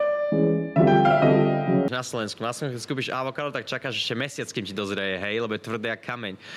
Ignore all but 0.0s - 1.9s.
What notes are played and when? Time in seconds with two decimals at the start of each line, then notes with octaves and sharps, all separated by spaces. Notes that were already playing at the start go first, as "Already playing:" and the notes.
Already playing: D5
0.32 E3 G#3 C#4
0.76 D3 G3 C4 F4 A4 E5
0.87 G5
1.05 F5
1.10 E5
1.22 D3 G3 C4 F4 A4 D#5
1.67 C#3 F#3